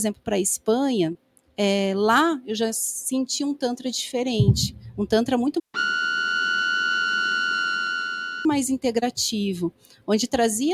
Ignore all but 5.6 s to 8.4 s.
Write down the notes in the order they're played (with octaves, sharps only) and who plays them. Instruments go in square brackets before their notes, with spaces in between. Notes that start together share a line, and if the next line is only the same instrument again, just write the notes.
[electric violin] F6 F#6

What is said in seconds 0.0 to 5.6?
exemplo, para a Espanha, é, lá eu já senti um tantra diferente, um tantra muito